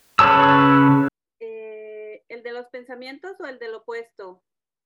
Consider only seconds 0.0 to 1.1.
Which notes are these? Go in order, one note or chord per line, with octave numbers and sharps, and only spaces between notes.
C#3 B4 C#5 A5 E6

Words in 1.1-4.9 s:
Eh, ¿El de los pensamientos o el del opuesto?